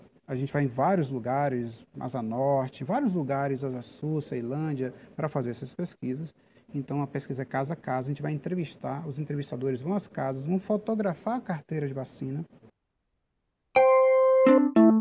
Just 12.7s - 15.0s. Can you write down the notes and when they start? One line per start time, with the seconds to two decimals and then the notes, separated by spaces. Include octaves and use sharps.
13.76 C5 G5
14.46 C4 D4
14.76 A3 E4